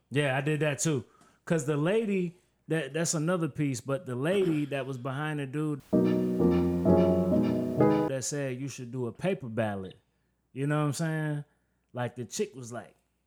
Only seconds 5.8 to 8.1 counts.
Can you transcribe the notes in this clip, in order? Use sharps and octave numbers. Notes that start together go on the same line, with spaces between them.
B2 F#3 A#3 D#4
F2 F3 A#3
F#2 F3 A#3 C#4 G#4
B2 G#3 D#4
D#3 G#3 D#4 G#4 B4